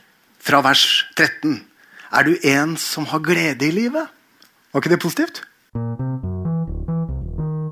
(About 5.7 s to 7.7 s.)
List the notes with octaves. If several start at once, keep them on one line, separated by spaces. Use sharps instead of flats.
A#2
C3
F#2
E3
D1
E3
C2
D#1
D#3